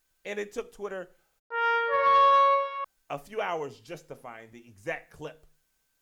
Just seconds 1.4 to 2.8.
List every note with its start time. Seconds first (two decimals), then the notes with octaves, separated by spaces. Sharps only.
1.52 A#4
1.91 C#5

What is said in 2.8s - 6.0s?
a few hours just to find the exact clip.